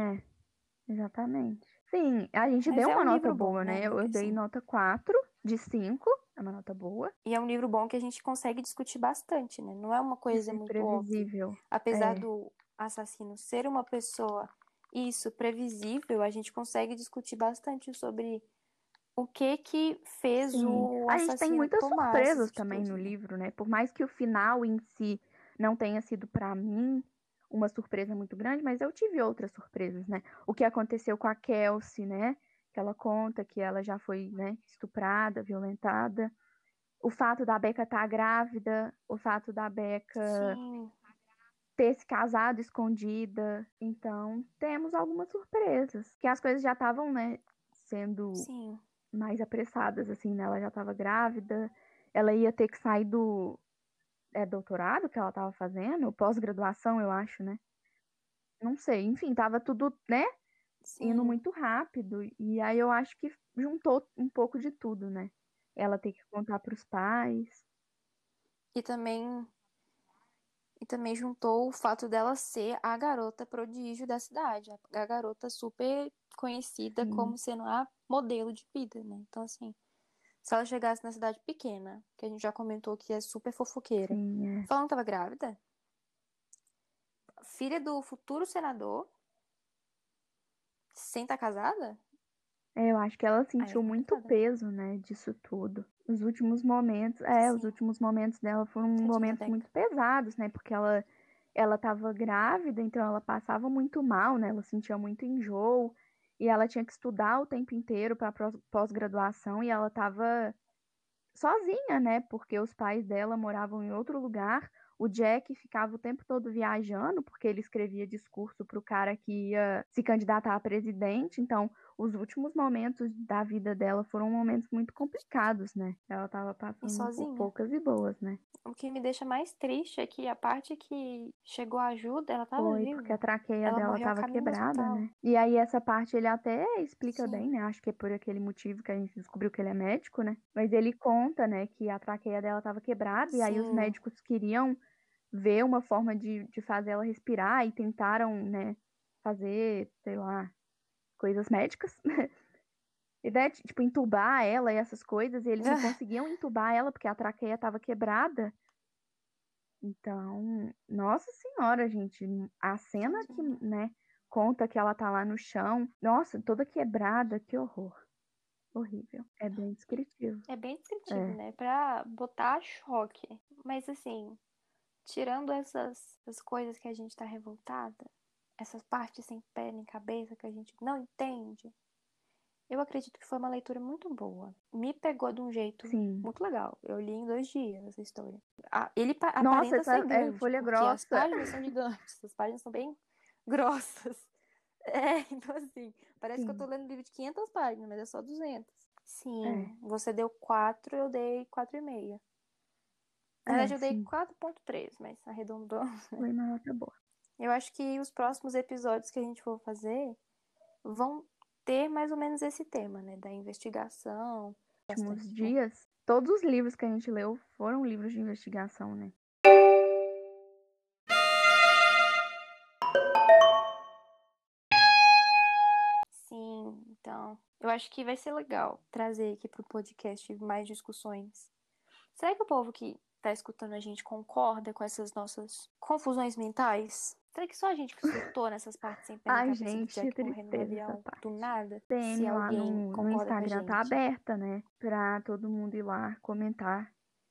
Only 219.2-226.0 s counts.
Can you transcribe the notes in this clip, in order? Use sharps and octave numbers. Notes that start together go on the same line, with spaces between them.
G4 D5 G5
D#5 F5
B5
C#5
A5
E5
C#6
G#5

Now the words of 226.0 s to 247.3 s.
Sim, então. Eu acho que vai ser legal trazer aqui pro podcast mais discussões. Será que o povo que tá escutando a gente concorda com essas nossas confusões mentais? Será que só a gente que surtou nessas partes sem pé na Ai, gente, que tristeza avião do nada? DM Se lá no, no Instagram tá aberta, né? Pra todo mundo ir lá comentar